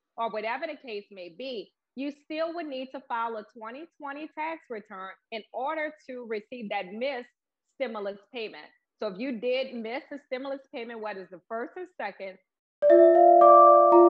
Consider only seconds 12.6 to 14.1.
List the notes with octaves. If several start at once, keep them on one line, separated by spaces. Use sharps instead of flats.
D5
F4 E5
D5 F5
D5 D6
D5
F4 A#5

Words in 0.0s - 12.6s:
or whatever the case may be, you still would need to file a 2020 tax return in order to receive that missed stimulus payment. So if you did miss a stimulus payment, whether it's the first or second,